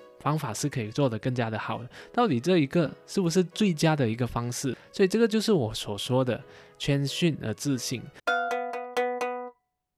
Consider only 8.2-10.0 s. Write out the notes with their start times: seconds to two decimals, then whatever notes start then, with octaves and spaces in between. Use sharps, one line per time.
8.27 B3 F5
8.51 B3
8.73 B3
8.97 B3
9.21 B3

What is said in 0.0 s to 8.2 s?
方法是可以做得更加的好的，到底这一个是不是最佳的一个方式？所以这个就是我所说的谦逊而自信。